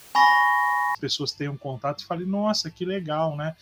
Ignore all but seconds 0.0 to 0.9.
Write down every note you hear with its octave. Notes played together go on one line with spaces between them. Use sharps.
G#5 B5 C#6 A#6